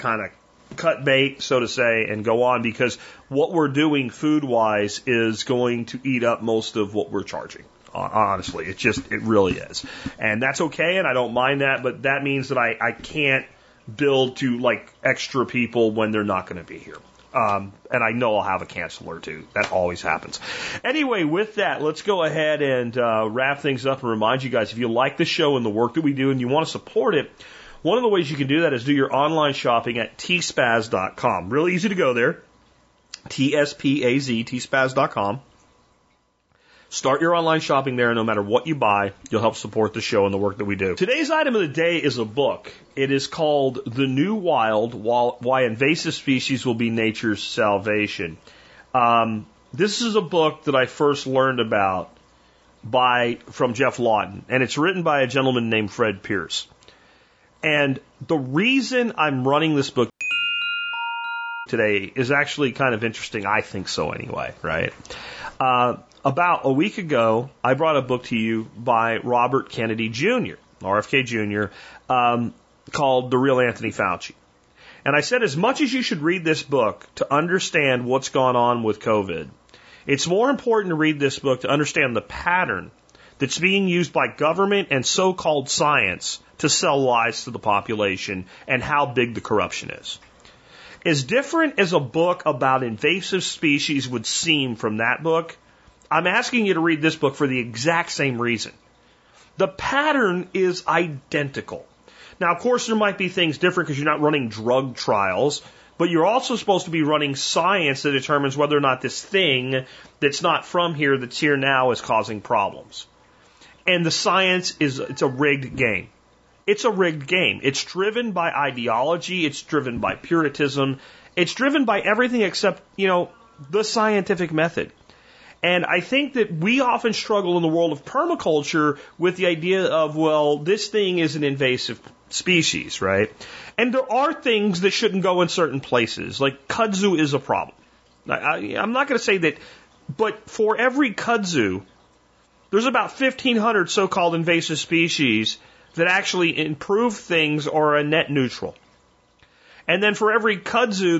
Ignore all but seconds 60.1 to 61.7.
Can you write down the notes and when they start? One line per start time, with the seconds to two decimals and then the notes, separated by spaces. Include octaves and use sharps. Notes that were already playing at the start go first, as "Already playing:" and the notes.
60.21 D#7
60.31 F6 F7
60.62 F6
60.93 A#5
61.24 F6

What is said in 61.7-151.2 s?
today is actually kind of interesting. I think so anyway, right? Uh, about a week ago, I brought a book to you by Robert Kennedy Jr., RFK Jr., um, called The Real Anthony Fauci. And I said, as much as you should read this book to understand what's gone on with COVID, it's more important to read this book to understand the pattern that's being used by government and so called science to sell lies to the population and how big the corruption is. As different as a book about invasive species would seem from that book, I'm asking you to read this book for the exact same reason. The pattern is identical. Now, of course, there might be things different because you're not running drug trials, but you're also supposed to be running science that determines whether or not this thing that's not from here, that's here now, is causing problems. And the science is, it's a rigged game. It's a rigged game. It's driven by ideology. It's driven by puritanism. It's driven by everything except, you know, the scientific method. And I think that we often struggle in the world of permaculture with the idea of, well, this thing is an invasive species, right? And there are things that shouldn't go in certain places. Like kudzu is a problem. I, am not going to say that, but for every kudzu, there's about 1,500 so-called invasive species that actually improve things or are a net neutral. And then for every kudzu,